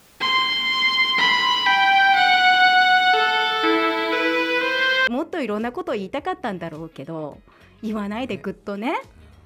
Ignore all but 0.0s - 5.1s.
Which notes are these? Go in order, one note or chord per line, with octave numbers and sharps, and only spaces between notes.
C6
B5
G5
F#5
A4
E4
B4
C5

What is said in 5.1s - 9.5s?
もっといろんなことを言いたかったんだろうけど言わないでぐっとね